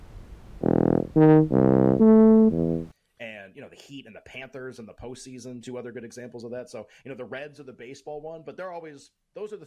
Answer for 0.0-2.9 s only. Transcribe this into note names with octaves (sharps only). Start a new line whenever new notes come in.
E1
D#3
C2
A3
E2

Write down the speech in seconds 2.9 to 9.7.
and you know the Heat and the Panthers and the postseason, two other good examples of that. So you know the Reds are the baseball one, but they're always those are the